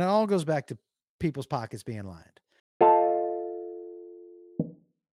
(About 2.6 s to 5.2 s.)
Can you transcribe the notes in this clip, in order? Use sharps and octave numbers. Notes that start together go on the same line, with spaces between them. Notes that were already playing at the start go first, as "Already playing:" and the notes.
F4 A4 D#5 F5 A5